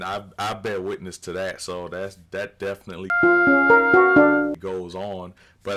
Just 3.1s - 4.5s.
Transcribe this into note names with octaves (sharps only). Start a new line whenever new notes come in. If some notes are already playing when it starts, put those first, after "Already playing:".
Already playing: F5
F4
C#4
A#4
F#4
D4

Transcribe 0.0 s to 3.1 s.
and I I bear witness to that. So that's that definitely